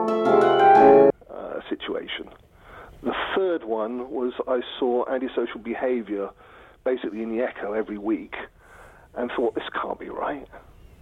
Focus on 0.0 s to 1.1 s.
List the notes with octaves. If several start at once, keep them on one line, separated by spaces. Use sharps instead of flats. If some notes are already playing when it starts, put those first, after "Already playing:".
Already playing: F3 A3
E5
C3 F3 G#3 F5
F#5
G5
C#3 E3 A3 G#5